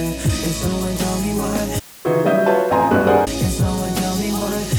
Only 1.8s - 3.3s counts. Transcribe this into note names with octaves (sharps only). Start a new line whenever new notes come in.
C#3 E3 D#4 F4 F#4
F#3 G3 D#5 E5 G6
F4 F#4 B4 C#5 F5 A5
A1 F2 G#5 A#5 C6
B1 F#2 B2 G3 F#4 F#6
G#4 A#4 C5 D5 F#5 G#5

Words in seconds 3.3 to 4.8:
Can someone tell me why?